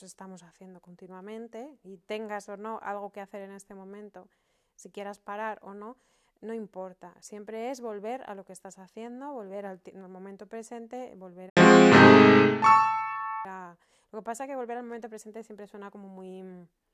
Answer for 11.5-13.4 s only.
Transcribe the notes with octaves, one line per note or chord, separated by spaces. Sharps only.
F3 G#3 C4 F#4
G#2 C3 A3 D#4 G#4
A5 C#6 E6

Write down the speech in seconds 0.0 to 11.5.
estamos haciendo continuamente y tengas o no algo que hacer en este momento, si quieras parar o no, no importa, siempre es volver a lo que estás haciendo, volver al, momento presente, volver